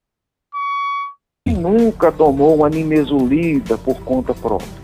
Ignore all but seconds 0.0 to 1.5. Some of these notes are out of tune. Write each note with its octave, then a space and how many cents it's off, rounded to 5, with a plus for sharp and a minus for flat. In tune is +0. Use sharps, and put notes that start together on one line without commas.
C#6 +30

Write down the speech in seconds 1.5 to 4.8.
Quem nunca tomou uma nimesulida por conta própria?